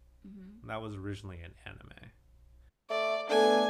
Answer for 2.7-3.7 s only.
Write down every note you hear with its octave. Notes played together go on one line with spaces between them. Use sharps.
A3 D5
A3 B3 D4 A4 G#5